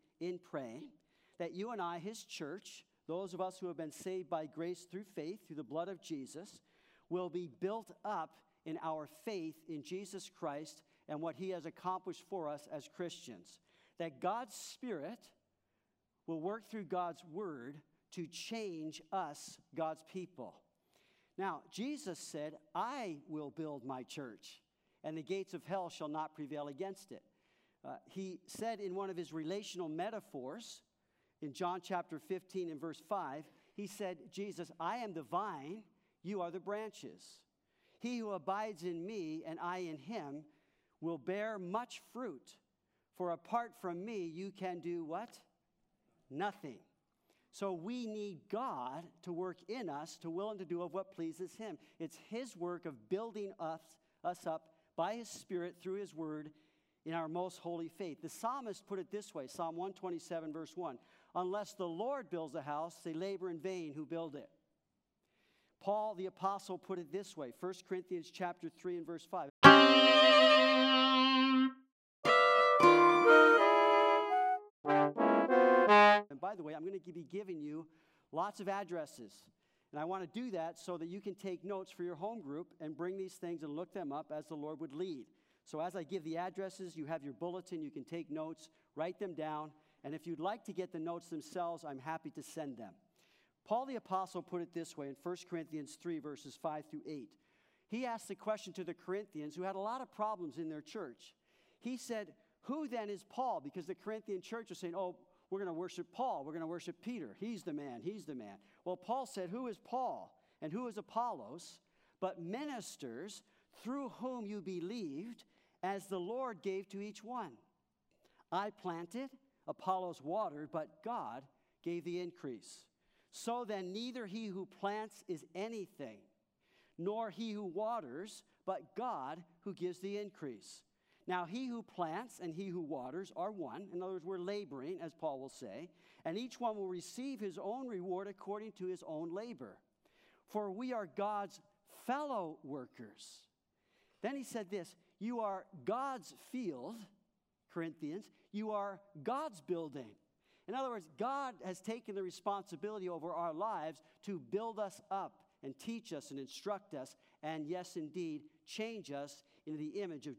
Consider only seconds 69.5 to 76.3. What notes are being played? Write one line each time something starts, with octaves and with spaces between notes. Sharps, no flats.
C4 C#4 G4 D#5
B4 D5 E5 F5
D#3 F4 B4 C6 D6
D#4 A#4 D#5
E4 G#4 D5
F#5
D3 G4
G#3 A#3 B3 C#4 E4 F4
B3 C4 F4 F#4 C5
G#3